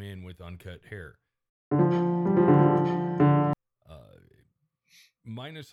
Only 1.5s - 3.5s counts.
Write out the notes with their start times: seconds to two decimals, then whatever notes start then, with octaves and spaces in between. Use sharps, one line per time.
1.71 D3
1.79 F3
2.25 G3
2.37 F3
2.48 D3
2.59 F3
3.20 D3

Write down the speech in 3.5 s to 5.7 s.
Uh minus